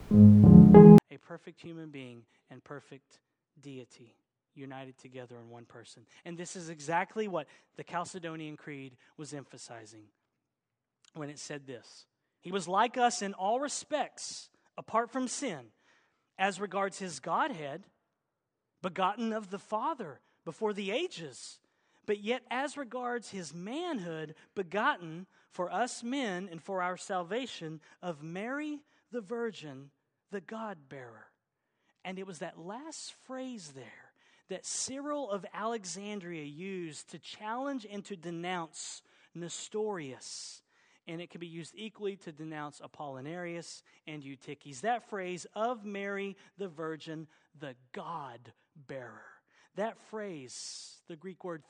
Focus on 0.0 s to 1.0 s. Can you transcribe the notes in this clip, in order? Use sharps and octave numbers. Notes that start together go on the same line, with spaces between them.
G#2 G#3
E2 D3 F3 G#3
E3 G#3 G#4